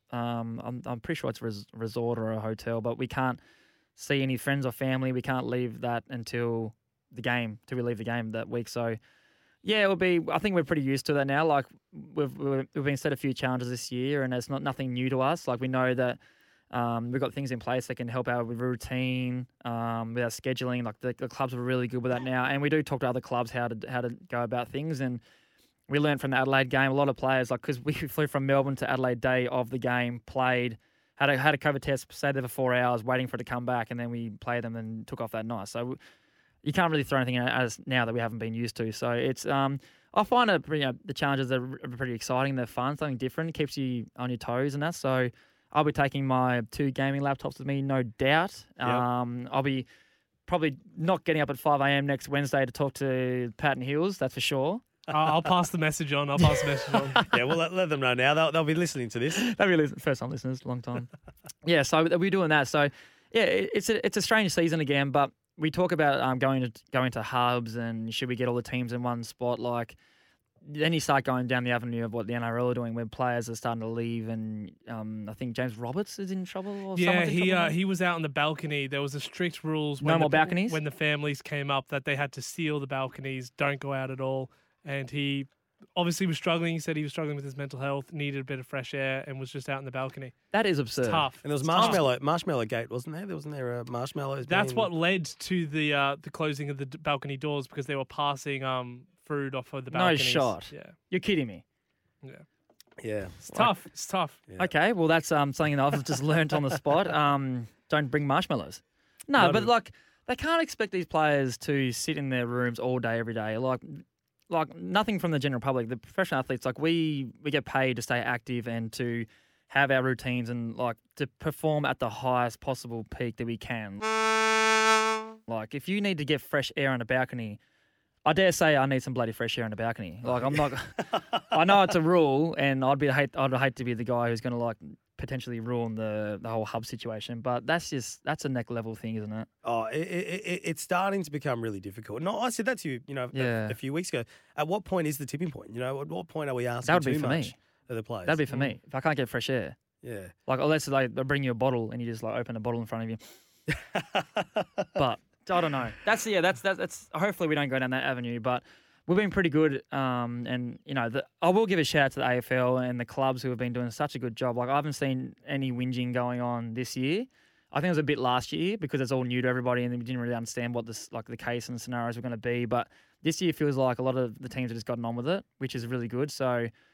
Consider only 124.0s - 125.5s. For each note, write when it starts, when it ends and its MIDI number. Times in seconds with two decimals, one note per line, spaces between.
124.02 125.36 57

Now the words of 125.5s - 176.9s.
Like if you need to get fresh air on a balcony. I dare say I need some bloody fresh air on the balcony. Like I'm not. I know it's a rule, and I'd be hate. I'd hate to be the guy who's going to like potentially ruin the the whole hub situation. But that's just that's a neck level thing, isn't it? Oh, it, it, it, it's starting to become really difficult. No, I said that to you, you know, a- Yeah. a, few weeks ago. At what point is the tipping point? You know, at what point are we asking That would be too for much me. of the players? That'd be for me if I can't get fresh air. yeah. Like unless like they bring you a bottle and you just like open a bottle in front of you. but I don't know. That's yeah. That's that's that's. Hopefully we don't go down that avenue. But we've been pretty good. Um, and you know, the, I will give a shout out to the AFL and the clubs who have been doing such a good job. Like I haven't seen any whinging going on this year. I think it was a bit last year because it's all new to everybody and we didn't really understand what this like the case and the scenarios were going to be. But this year feels like a lot of the teams have just gotten on with it, which is really good. So